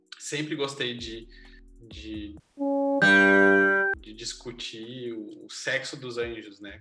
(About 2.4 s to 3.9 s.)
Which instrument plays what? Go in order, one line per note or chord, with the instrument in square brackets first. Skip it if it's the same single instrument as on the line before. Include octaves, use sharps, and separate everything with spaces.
[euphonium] C#4
[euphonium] G2 [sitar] G3 [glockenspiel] G6